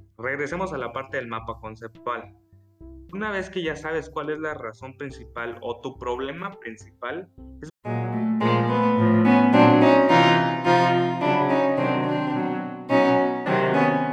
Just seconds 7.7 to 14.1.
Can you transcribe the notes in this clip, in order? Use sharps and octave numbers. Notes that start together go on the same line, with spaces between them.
A#2 F#3 G#3
A3
A#2 F3 G#3 A#3
A3 B3
A2 F3
B3 C#4
A#2 F#3 C4 D4
C#4 D#4
C3 E3 D#4 F4
C3 F3 D#4 F4
C#3 F#3 D4 E4
C#4 D#4
C3 D#3 F#3 C4 D4
C4 D4
B2 F#3
B2 F#3 C#4 D#4
C3 D#3 F#3 C4 D4
B3 C#4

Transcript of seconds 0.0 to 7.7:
regresemos a la parte del mapa conceptual. Una vez que ya sabes cuál es la razón principal o tu problema principal, es